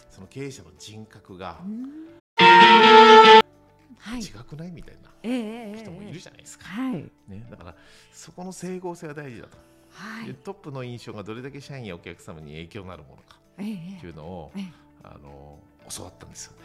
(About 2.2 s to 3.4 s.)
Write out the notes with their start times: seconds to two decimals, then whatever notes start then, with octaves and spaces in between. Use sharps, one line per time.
2.40 F3 A#4
2.61 A3
2.82 A#3 A4
3.25 A3